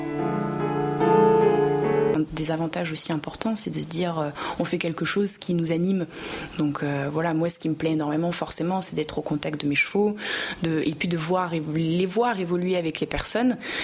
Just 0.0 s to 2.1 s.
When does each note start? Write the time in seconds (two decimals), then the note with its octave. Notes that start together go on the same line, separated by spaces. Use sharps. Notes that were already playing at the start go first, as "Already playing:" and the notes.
Already playing: D3 E4
0.19 F3 G#3
0.59 D3 G#4
1.00 F3 G#3 A4
1.41 D3 G#4
1.82 F#3 A3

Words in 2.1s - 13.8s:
des avantages aussi importants c'est de se dire euh, on fait quelque chose qui nous anime. Donc euh, voilà moi ce qui me plaît énormément forcément c'est d'être au contact de mes chevaux et puis de voir les voir évoluer avec les personnes